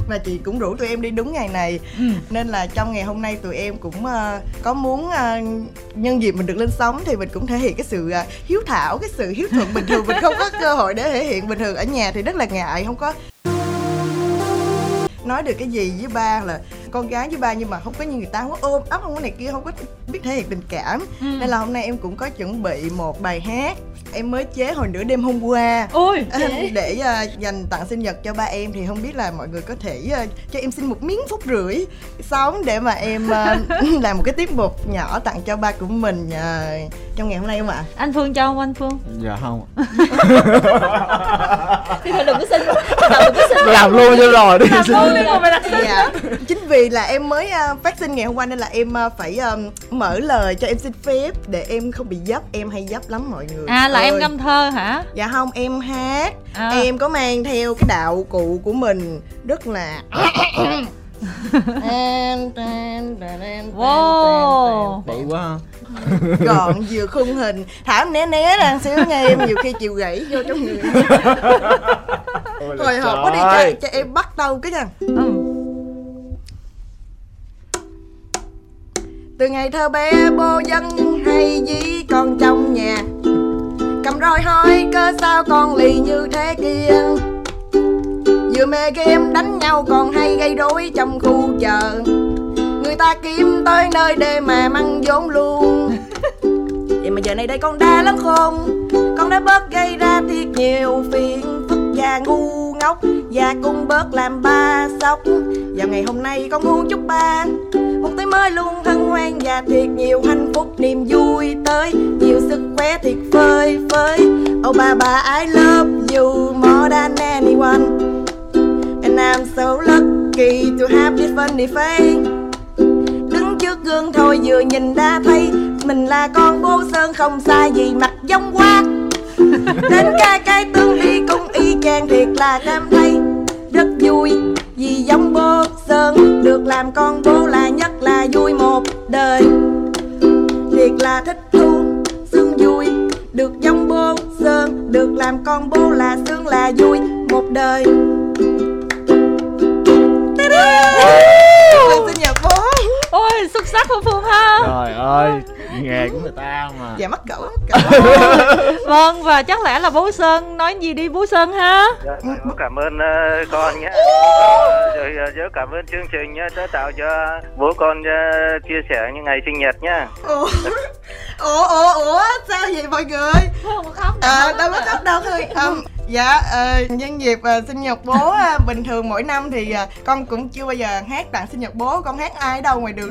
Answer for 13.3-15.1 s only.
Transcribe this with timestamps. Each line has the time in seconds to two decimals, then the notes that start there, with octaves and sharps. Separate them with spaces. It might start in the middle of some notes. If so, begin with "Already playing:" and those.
13.45 G2 D#3 F4
14.40 G4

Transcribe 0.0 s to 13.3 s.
Và chị cũng rủ tụi em đi đúng ngày này. Ừ. nên là trong ngày hôm nay tụi em cũng ờ, có muốn ờ, nhân dịp mình được lên sóng thì mình cũng thể hiện cái sự ờ, hiếu thảo cái sự hiếu thuận bình thường. Mình không có cơ hội để thể hiện bình thường ở nhà thì rất là ngại không có